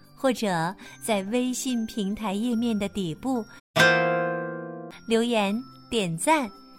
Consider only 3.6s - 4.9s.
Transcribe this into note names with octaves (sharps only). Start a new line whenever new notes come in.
E3 A#3 B3 E4 F4 C5